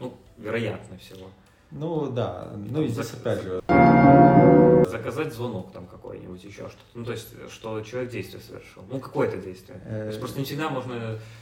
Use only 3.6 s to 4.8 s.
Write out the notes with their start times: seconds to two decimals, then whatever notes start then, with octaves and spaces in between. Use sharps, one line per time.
3.69 D#2 C#3 F3 F5
3.86 F5
4.03 D#2 C#3 F3
4.36 D#2 D#3 F#3 B3